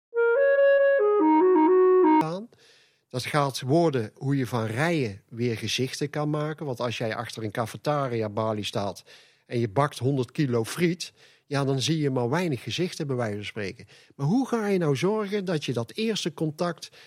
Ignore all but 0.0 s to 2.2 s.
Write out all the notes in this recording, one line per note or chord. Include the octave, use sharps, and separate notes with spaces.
A#4
C#5
C#5
C#5
G#4
D#4
F#4
D#4
F#4
D#4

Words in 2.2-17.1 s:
aan. Dat gaat worden hoe je van rijen weer gezichten kan maken. Want als jij achter een cafetaria balie staat en je bakt 100 kilo friet... ja, dan zie je maar weinig gezichten bij wijze van spreken. Maar hoe ga je nou zorgen dat je dat eerste contact...